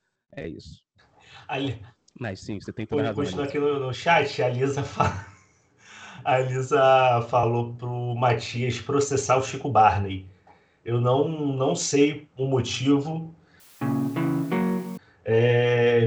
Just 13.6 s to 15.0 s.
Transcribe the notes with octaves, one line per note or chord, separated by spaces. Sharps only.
A#2 C#3
C#3 E3
F#3 A#3